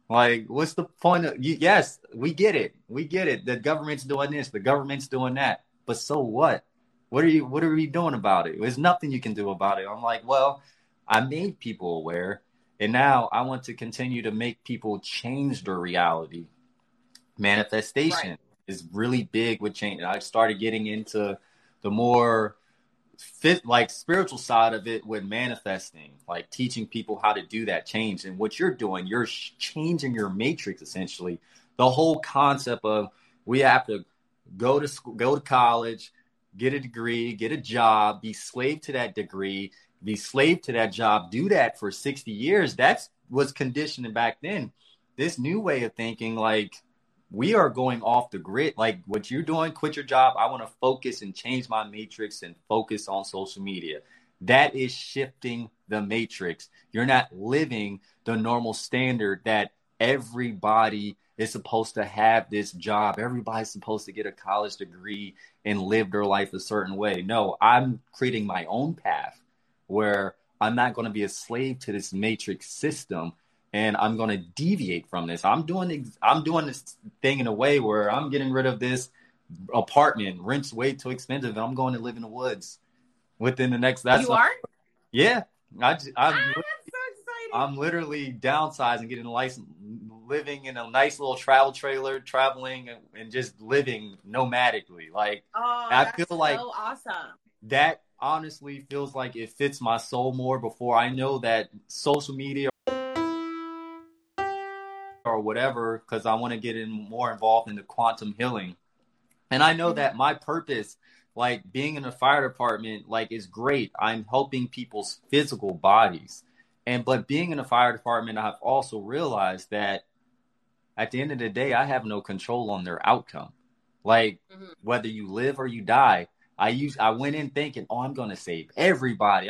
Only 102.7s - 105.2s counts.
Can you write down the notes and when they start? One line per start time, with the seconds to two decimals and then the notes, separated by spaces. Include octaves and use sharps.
102.87 C4
103.16 E4
104.38 G4